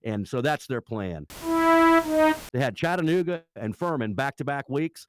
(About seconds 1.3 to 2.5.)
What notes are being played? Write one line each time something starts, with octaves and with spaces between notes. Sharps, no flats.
E4
D#4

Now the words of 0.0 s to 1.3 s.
And so that's their plan.